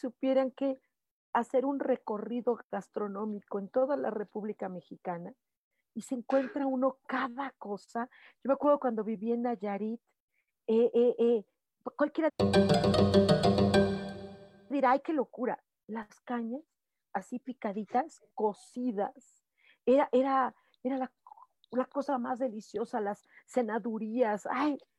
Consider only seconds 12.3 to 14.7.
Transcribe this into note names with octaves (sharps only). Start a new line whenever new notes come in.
G2
G3 G5
D3 F5
G2
G2 D#5
G3
D3 D#5
G2 F5
G2
G3 G5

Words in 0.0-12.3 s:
supieran que hacer un recorrido gastronómico en toda la República Mexicana y se encuentra uno cada cosa. Yo me acuerdo cuando viví en Nayarit, eh, eh, cualquiera